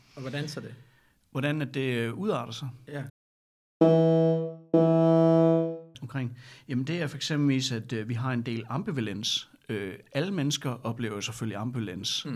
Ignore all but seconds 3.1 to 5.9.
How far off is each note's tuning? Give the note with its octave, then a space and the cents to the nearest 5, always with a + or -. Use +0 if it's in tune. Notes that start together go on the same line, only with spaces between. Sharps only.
E3 -20
E3 -10